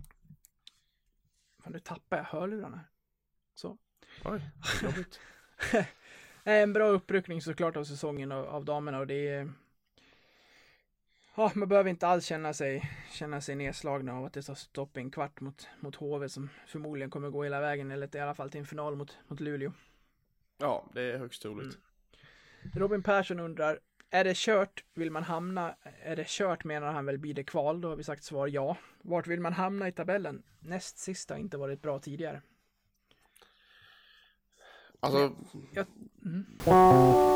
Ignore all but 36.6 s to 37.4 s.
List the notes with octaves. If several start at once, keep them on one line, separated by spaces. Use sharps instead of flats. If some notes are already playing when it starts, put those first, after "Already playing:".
E3
F#3 F#4
C3
D4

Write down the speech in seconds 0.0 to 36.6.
Fan, nu tappar jag hörlurarna. Så. Oj, jobbigt. en bra uppryckning såklart av säsongen av, av damerna och det är ja, man behöver inte alls känna sig, känna sig nedslagna av att det tar stopp i en kvart mot, mot HV som förmodligen kommer gå hela vägen eller i alla fall till en final mot, mot Luleå. Ja, det är högst troligt. Mm. Robin Persson undrar, är det kört? Vill man hamna? Är det kört menar han väl blir det kval? Då har vi sagt svar ja. Vart vill man hamna i tabellen? Näst sista har inte varit bra tidigare. Alltså, ja. mm.